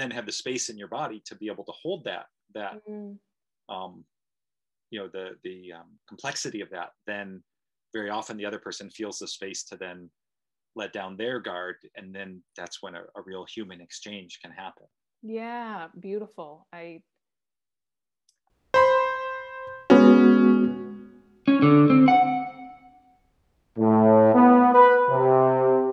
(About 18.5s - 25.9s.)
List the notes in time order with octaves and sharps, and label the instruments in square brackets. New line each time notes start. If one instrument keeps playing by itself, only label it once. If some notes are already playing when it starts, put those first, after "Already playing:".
[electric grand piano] C5 B5 C6
[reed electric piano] G#3 B3 F#4 [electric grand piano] C#4
[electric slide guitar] C#4
D3
C4
F#5
[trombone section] A2
B3
B4
C3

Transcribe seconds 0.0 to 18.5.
then have the space in your body to be able to hold that that mm-hmm. um, you know the the um, complexity of that then very often the other person feels the space to then let down their guard and then that's when a, a real human exchange can happen yeah beautiful i